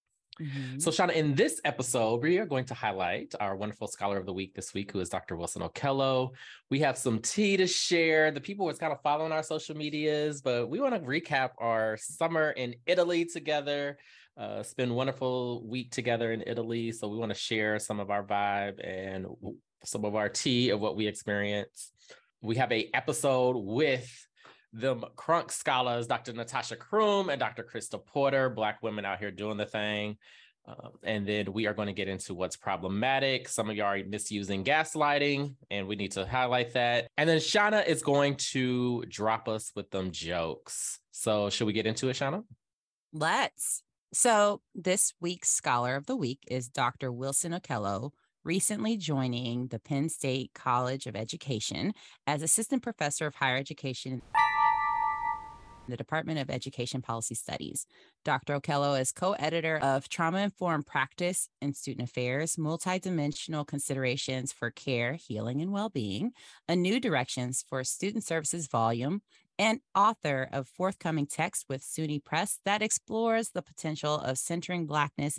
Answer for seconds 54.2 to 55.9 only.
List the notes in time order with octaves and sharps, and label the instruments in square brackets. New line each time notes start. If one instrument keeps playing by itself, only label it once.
[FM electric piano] A5 A#5 D6 B6